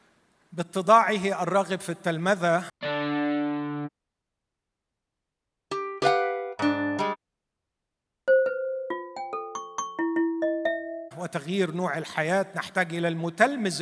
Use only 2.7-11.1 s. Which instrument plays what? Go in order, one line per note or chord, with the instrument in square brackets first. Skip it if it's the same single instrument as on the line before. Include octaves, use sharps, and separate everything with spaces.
[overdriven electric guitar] D3 D4
[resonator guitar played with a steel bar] G4
G4 B4 F5 F#5
G#2 D4
G3 G#3
[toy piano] C5
B4
F4
G5
A4
C#6
C#6
E4
E4
D#5
E5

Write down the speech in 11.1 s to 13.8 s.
وتغيير نوع الحياة. نحتاج إلى المتلمذ